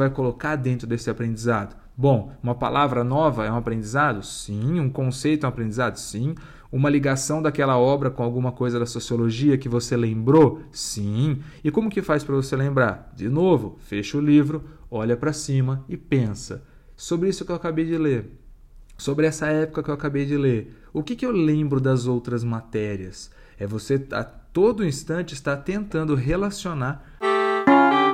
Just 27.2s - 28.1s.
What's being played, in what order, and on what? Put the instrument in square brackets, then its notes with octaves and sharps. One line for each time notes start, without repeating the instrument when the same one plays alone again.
[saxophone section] A3 G4
[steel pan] C#4 [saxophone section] E4 F4
[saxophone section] D3 G4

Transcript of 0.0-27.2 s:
vai colocar dentro desse aprendizado? Bom, uma palavra nova é um aprendizado? Sim. Um conceito é um aprendizado? Sim. Uma ligação daquela obra com alguma coisa da sociologia que você lembrou? Sim. E como que faz para você lembrar? De novo, fecha o livro, olha para cima e pensa sobre isso que eu acabei de ler. Sobre essa época que eu acabei de ler. O que, que eu lembro das outras matérias? É você a todo instante estar tentando relacionar